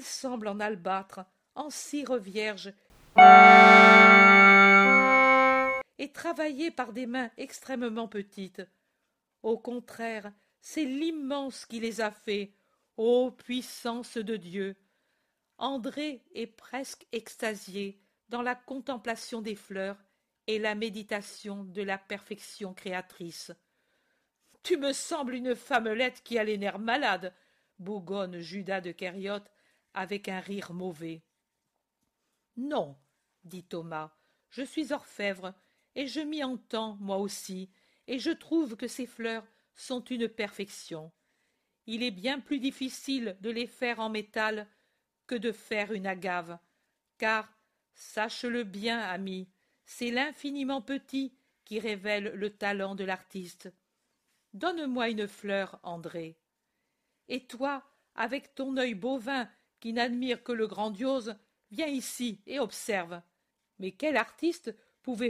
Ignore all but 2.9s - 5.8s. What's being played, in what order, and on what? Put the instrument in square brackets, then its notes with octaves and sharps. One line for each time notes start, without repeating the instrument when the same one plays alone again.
[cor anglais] G3 [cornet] A3 [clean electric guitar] F#5 [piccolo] C#7
[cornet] C4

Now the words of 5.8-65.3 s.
et travaillé par des mains extrêmement petites. Au contraire, c'est l'immense qui les a faits, ô puissance de Dieu. André est presque extasié dans la contemplation des fleurs et la méditation de la perfection créatrice. Tu me sembles une femmelette qui a les nerfs malades, bougonne Judas de Kériote avec un rire mauvais. Non, dit Thomas, je suis orfèvre, et je m'y entends, moi aussi, et je trouve que ces fleurs sont une perfection. Il est bien plus difficile de les faire en métal que de faire une agave, car, sache-le bien, ami, c'est l'infiniment petit qui révèle le talent de l'artiste. Donne-moi une fleur, André. Et toi, avec ton œil bovin qui n'admire que le grandiose, viens ici et observe. Mais quel artiste pouvait